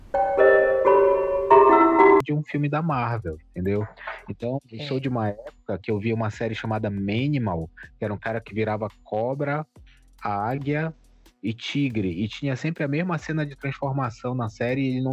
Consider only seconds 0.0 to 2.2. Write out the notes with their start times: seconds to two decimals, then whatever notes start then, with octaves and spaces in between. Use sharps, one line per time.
0.14 C#5 G5
0.37 G4 A4 A#4 C5 D#5
0.85 F#4 G4 A4 C#5 B5
1.50 F4 G4 G#4 E5 A#5 C6
1.69 E4 F#5 E6
1.99 D#4 F#4 G4 F#5